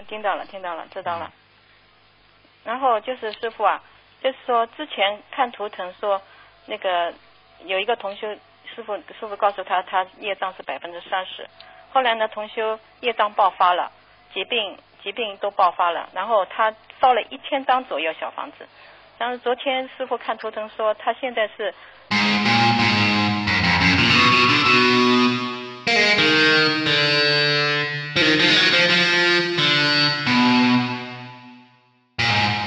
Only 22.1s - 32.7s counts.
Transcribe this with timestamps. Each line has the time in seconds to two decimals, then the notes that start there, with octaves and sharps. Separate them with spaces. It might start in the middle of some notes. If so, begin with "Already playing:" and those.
22.11 G#2
22.45 A#2
22.79 G#2
23.47 F#2
23.64 F2
23.81 F#2
23.98 A#2
24.10 D3
24.15 B2
24.32 B2
24.49 D3
24.65 B2
25.87 A#3
25.96 G#3
26.18 D#3
26.86 D3
28.16 F3
28.22 D#3
28.40 F3
28.48 G#3
28.57 F#3
28.73 F3
28.90 F3
29.58 D3
30.26 B2
32.19 A#2
32.30 G#2